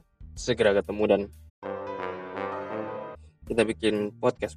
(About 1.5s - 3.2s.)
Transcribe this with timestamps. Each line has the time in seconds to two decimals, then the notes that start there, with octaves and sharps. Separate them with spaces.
1.63 G2 C5
1.87 B4
1.98 F#2
2.35 G2 C5
2.52 D#5
2.70 A2 C5
2.87 B4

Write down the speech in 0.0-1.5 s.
segera ketemu dan